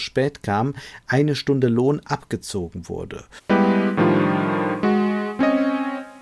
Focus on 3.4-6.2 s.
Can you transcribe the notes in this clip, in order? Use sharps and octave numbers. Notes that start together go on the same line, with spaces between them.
G3 G#3 B3 E4 G4 B4
A2 D#3 F3 G3 D4 F4
G#3 F#4
C4 C#4 C#5 D#5